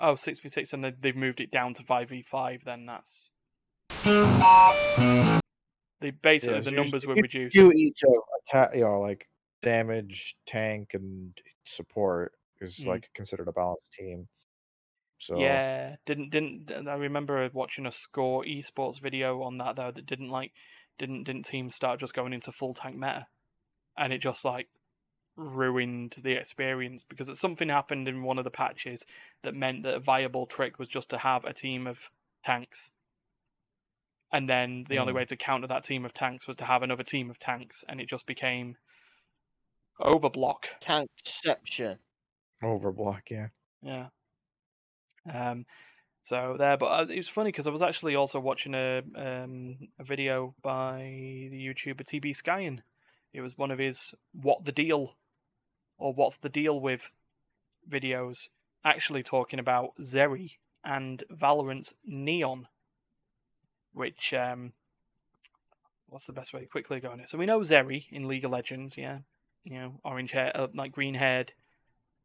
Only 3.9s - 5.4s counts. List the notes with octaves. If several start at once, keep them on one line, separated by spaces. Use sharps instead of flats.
G#3
G2 B2
F#5 A#5
D5
B2 B3
E3 A3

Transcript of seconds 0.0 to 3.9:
Oh, 6v6, and they've, they've moved it down to 5v5, then that's.